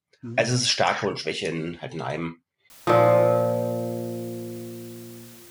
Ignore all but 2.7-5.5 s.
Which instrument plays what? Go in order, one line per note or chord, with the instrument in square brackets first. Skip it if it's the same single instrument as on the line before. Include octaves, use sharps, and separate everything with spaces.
[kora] A#2 F3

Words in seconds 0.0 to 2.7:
Mhm. Also es ist Stärke und Schwäche in, halt in einem.